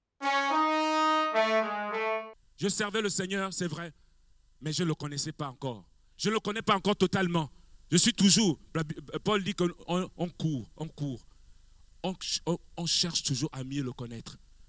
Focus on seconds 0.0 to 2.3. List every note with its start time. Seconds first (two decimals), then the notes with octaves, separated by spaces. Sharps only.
0.22 C#4
0.50 D#4
1.33 A3
1.61 G#3
1.90 A3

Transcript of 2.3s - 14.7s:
Je servais le Seigneur, c'est vrai, mais je ne le connaissais pas encore. Je ne le connais pas encore totalement. Je suis toujours, Paul dit qu'on court, on court on, cherche toujours à mieux le connaître.